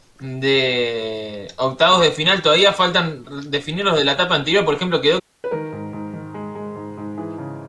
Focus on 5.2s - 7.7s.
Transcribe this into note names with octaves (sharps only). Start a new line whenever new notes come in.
B4
D#3 A#4
G#2
G#2
D#3
G#3
G#3
G#2
G#2
E3 G#4
C#3